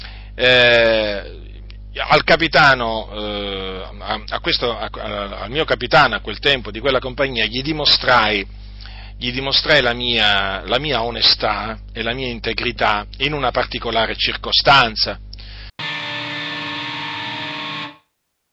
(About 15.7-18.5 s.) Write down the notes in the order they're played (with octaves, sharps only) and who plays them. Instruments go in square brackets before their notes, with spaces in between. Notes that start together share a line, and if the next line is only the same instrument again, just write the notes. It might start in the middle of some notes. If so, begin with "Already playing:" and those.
[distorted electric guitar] D#3 D4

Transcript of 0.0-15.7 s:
eh, al capitano, eh, a, a questo, a, al mio capitano a quel tempo di quella compagnia, gli dimostrai, gli dimostrai la, mia, la mia onestà e la mia integrità in una particolare circostanza.